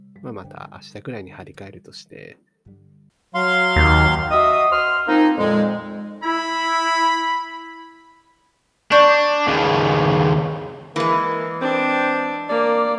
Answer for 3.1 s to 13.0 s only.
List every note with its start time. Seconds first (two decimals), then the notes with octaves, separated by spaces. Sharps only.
3.35 F#3 F5 C6
3.76 D#2
4.31 F#4 D#5 E5 D#6
4.71 C6 F6
5.07 F3 A#3 C4 D#4
5.37 F2 A#2 G#3
6.23 E4 B5
8.92 D4 D5 C#6 G6
9.47 D#2 C#3
10.96 E3 G#3 A#3
11.61 C4 D4
12.49 A#3 D5